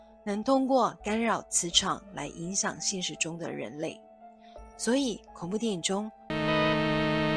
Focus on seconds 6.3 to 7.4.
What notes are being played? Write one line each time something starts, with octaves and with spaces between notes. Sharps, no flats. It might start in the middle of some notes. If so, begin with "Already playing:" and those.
Already playing: D#3 A3 D#4
B4 D#5